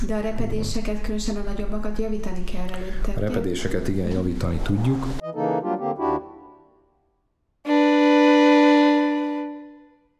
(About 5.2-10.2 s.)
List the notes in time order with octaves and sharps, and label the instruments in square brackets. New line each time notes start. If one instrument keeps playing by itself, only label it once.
[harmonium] E3 D#5
C#3 E3 A#3 D#4 A4
F#3 G3 A#3 D4 F4 G4
D3 A#3 C4 G4
D#2 D4 E4 F#4 G4
[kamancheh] D4 B4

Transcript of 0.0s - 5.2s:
De a repedéseket, különösen a nagyobbakat javítani kell előtte. A repedéseket igen, javítani tudjuk.